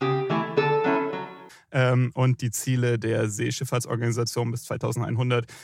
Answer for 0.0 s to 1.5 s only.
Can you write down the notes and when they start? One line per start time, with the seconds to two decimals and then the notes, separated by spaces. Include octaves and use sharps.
0.01 C#3 G4
0.30 E3 A3 E4
0.57 D3 A4
0.84 F#3 C#4 E4
1.13 F#3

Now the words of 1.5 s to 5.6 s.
Ähm, und die Ziele der Seeschifffahrtsorganisation bis 2100,